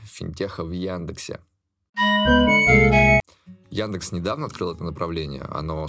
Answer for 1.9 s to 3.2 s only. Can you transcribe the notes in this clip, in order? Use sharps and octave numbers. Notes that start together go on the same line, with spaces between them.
G#3 B5 A#6
C#2 B3 G6
D3 C#7
C2 A#2 G#3 A4 F5
E5 G#5 C#7